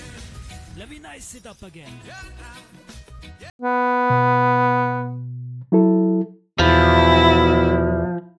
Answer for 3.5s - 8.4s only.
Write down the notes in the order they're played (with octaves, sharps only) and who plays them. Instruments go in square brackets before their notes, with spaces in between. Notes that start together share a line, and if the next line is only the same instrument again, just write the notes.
[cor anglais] B3
[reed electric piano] B2
F#3 E4 A4
[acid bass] E2 [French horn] B2 [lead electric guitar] F3 [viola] E4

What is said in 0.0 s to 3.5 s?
Let me nice it up again.